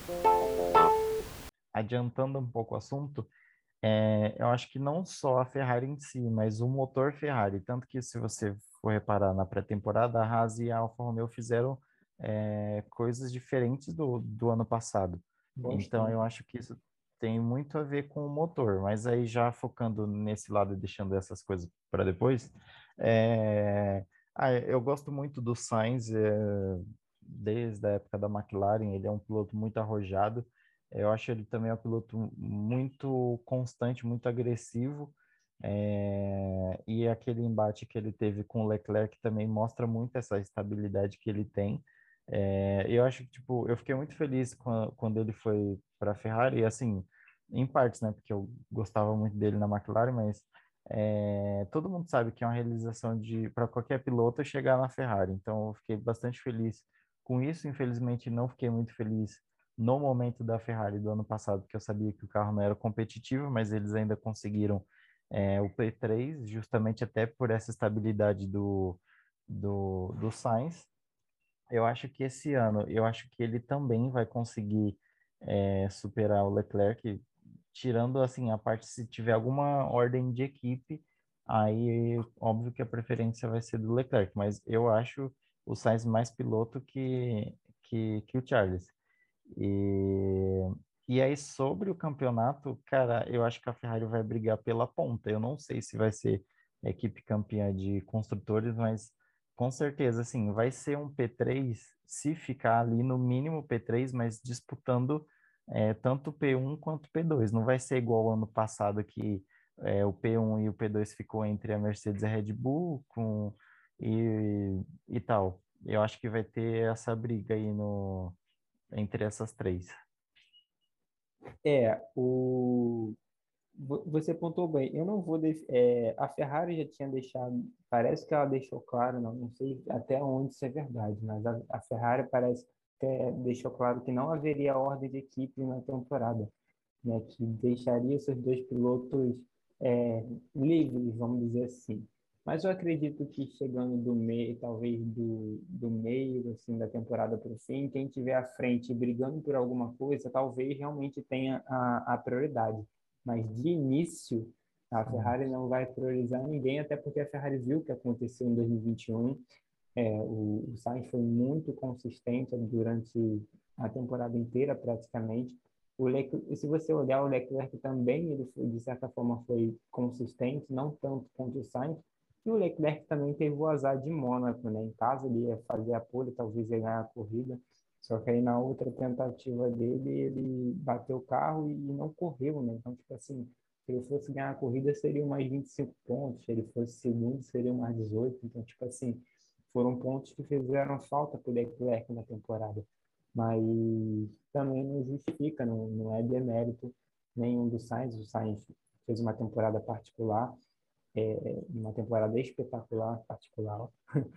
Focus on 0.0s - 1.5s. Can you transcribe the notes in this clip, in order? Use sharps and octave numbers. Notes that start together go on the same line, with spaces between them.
F3
F2 A4
C3
F2
E2 A4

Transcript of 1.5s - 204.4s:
adiantando um pouco o assunto, é, eu acho que não só a Ferrari em si, mas o motor Ferrari. Tanto que, se você for reparar na pré-temporada, a Haas e a Alfa Romeo fizeram é, coisas diferentes do, do ano passado. Então, eu acho que isso tem muito a ver com o motor. Mas aí, já focando nesse lado e deixando essas coisas para depois, é... ah, eu gosto muito do Sainz, é... desde a época da McLaren. Ele é um piloto muito arrojado. Eu acho ele também um piloto muito constante, muito agressivo. É, e aquele embate que ele teve com o Leclerc também mostra muito essa estabilidade que ele tem. É, eu acho que, tipo, eu fiquei muito feliz quando, ele foi para a Ferrari, assim, em partes, né, porque eu gostava muito dele na McLaren, mas é, todo mundo sabe que é uma realização de para qualquer piloto chegar na Ferrari. Então, eu fiquei bastante feliz com isso. Infelizmente, não fiquei muito feliz no momento da Ferrari do ano passado, porque eu sabia que o carro não era competitivo, mas eles ainda conseguiram é, o P3, justamente até por essa estabilidade do, do, do Sainz. Eu acho que esse ano, eu acho que ele também vai conseguir é, superar o Leclerc, tirando assim a parte se tiver alguma ordem de equipe, aí óbvio que a preferência vai ser do Leclerc, mas eu acho o Sainz mais piloto que, que, que o Charles. E, e aí, sobre o campeonato, cara, eu acho que a Ferrari vai brigar pela ponta. Eu não sei se vai ser equipe campeã de construtores, mas com certeza, assim, vai ser um P3 se ficar ali no mínimo P3, mas disputando é, tanto P1 quanto P2. Não vai ser igual ano passado que é, o P1 e o P2 ficou entre a Mercedes e a Red Bull com, e, e tal. Eu acho que vai ter essa briga aí no, entre essas três. É, o... você pontuou bem. Eu não vou. Def... É, a Ferrari já tinha deixado. Parece que ela deixou claro, não, não sei até onde isso é verdade, mas a, a Ferrari parece que é, deixou claro que não haveria ordem de equipe na temporada, né? Que deixaria seus dois pilotos é, livres, vamos dizer assim. Mas eu acredito que chegando do meio, talvez do, do meio assim, da temporada para o fim, quem tiver à frente brigando por alguma coisa, talvez realmente tenha a, a prioridade. Mas de início, a Ferrari não vai priorizar ninguém, até porque a Ferrari viu o que aconteceu em 2021. É, o, o Sainz foi muito consistente durante a temporada inteira, praticamente. O Leclerc, se você olhar o Leclerc também, ele foi, de certa forma foi consistente, não tanto quanto o Sainz, e o Leclerc também teve o azar de Mônaco, né? Em casa ele ia fazer a pole, talvez ia ganhar a corrida. Só que aí na outra tentativa dele, ele bateu o carro e não correu, né? Então, tipo assim, se ele fosse ganhar a corrida, seriam mais 25 pontos. Se ele fosse segundo, seriam mais 18. Então, tipo assim, foram pontos que fizeram falta para o Leclerc na temporada. Mas também não justifica, não, não é demérito nenhum do Sainz. O Sainz fez uma temporada particular é, uma temporada espetacular, particular.